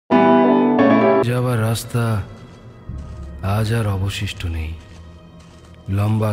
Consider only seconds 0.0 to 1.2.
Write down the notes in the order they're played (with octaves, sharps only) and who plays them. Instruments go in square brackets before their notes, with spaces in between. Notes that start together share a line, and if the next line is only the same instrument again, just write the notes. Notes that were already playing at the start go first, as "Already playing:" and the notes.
[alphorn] E3 [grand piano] G3 B3
[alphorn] D3
[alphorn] C#3 [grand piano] A3 C#4
[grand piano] C#4 E4
E4 G4